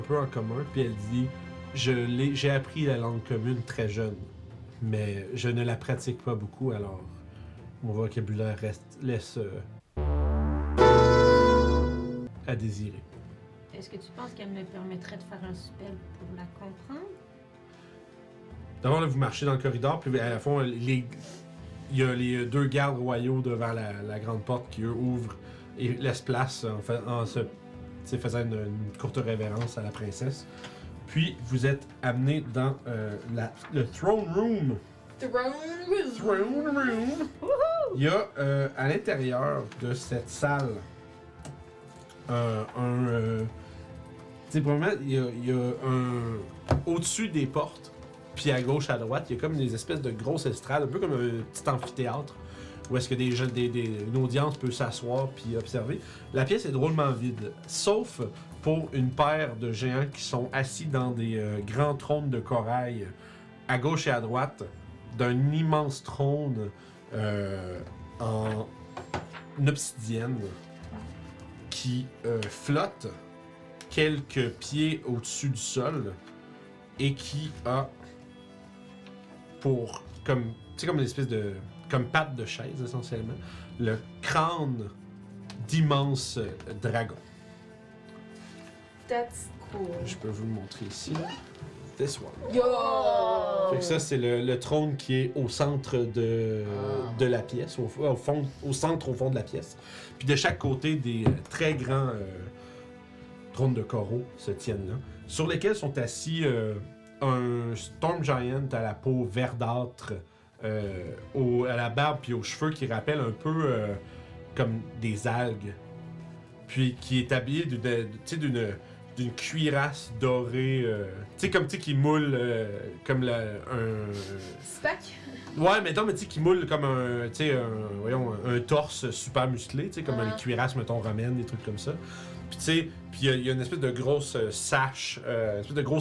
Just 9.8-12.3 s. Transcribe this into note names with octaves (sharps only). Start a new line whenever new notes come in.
D2
B2 F4 A4 B4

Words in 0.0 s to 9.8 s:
peu en commun, puis elle dit Je l'ai- J'ai appris la langue commune très jeune, mais je ne la pratique pas beaucoup, alors mon vocabulaire reste, laisse euh,